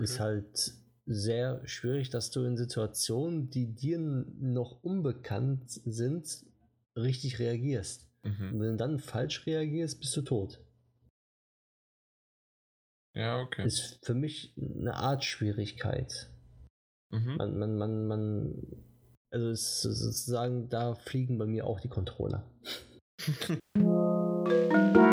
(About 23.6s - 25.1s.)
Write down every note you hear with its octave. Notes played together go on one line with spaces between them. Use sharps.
F3 G#3
F4 B4
G3 D#4
A3 E4 F#4 A#4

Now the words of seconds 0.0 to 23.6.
Ist halt sehr schwierig, dass du in Situationen, die dir noch unbekannt sind, richtig reagierst. Mhm. Und wenn du dann falsch reagierst, bist du tot. Ja, okay. Ist für mich eine Art Schwierigkeit. Mhm. Man, man, man, man, also sozusagen, da fliegen bei mir auch die Controller.